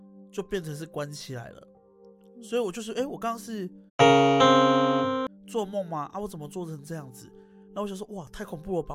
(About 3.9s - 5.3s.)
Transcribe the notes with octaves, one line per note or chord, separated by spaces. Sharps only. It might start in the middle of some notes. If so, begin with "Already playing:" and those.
C#3 A#4
C4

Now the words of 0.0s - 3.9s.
就变成是关起来了，所以我就是，诶，我刚刚是